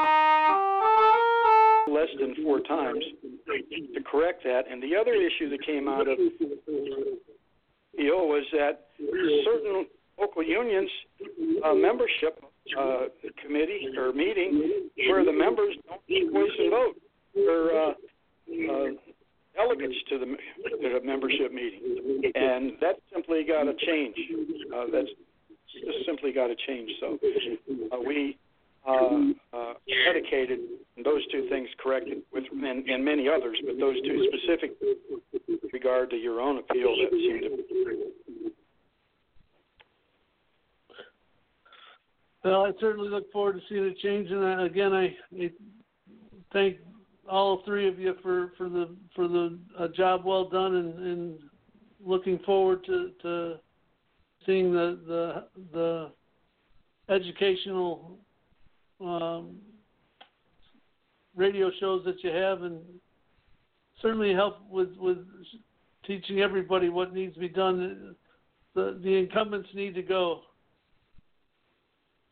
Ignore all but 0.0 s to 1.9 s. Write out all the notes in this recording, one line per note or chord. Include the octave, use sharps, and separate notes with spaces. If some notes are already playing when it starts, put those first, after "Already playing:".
Already playing: D#4
G4
A4
A4
A#4
A4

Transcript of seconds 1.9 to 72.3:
less than four times to correct that. And the other issue that came out of EO was that certain local unions uh, membership uh, committee or meeting where the members don't voice and vote or uh, uh, delegates to the, to the membership meeting, and that simply got to change. Uh, that's just simply got to change. So uh, we uh, uh, dedicated those two things corrected with and, and many others, but those two specific regard to your own appeal that seemed to. Well, I certainly look forward to seeing it change, and I, again, I, I thank all three of you for for the for the uh, job well done, and, and looking forward to to seeing the the the educational um, radio shows that you have, and certainly help with with teaching everybody what needs to be done. The the incumbents need to go.